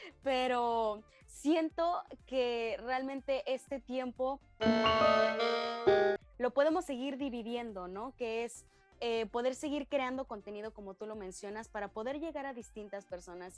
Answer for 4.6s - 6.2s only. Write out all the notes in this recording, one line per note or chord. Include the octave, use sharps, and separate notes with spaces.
A3 A#3 F#7
C#6 F7 F#7
D5 D#5 D#6
A#3
G#3 G4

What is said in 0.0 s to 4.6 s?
pero siento que realmente este tiempo